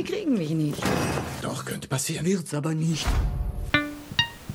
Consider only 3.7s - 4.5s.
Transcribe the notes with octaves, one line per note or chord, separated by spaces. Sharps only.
D4
A#5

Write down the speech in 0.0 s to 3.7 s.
kriegen mich nicht. Doch, könnte passieren. Wird's aber nicht.